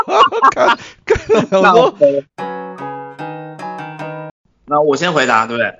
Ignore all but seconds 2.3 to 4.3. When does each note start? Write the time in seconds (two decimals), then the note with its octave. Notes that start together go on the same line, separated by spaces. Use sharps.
2.38 F#3 C#4 G#4 B4 G#5
2.78 C#3 C#4 G#4 B4 G#5
3.19 D#3 D#4 B4 G#5
3.58 F#3 D#4 B4 G#5
3.78 D#3
3.99 D#3 B4 D#5 G#5 B5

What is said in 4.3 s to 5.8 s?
那我先回答，对不对？